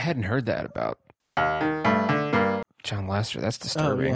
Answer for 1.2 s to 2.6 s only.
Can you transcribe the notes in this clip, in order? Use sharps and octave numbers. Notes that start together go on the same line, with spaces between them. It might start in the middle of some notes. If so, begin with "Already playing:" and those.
D#2
D#3
G2 A3
D3
G2 A#3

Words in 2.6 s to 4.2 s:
John Lasseter. That's disturbing.